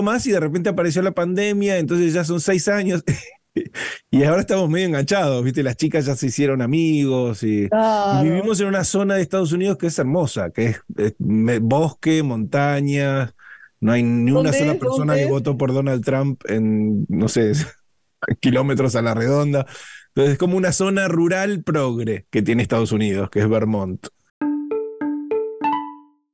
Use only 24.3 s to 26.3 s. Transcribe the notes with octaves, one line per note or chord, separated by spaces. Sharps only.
D4
A4
D4
A4
D4 A5
B5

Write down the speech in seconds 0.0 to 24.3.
más y de repente apareció la pandemia, entonces ya son seis años. y ahora estamos medio enganchados, ¿viste? Las chicas ya se hicieron amigos y, y Claro. vivimos en una zona de Estados Unidos que es hermosa, que es, es me- bosque, montañas, no hay ni una ¿Dónde sola es? persona ¿Dónde que es? votó por Donald Trump en, no sé, kilómetros a la redonda. Entonces es como una zona rural progre que tiene Estados Unidos, que es Vermont.